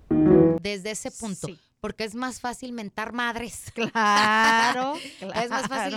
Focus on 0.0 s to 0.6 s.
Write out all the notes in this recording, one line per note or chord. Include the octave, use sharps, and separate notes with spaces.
D#3
F#3
E3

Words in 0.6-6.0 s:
desde ese punto. Sí. Porque es más fácil mentar madres. Claro, Es más fácil claro.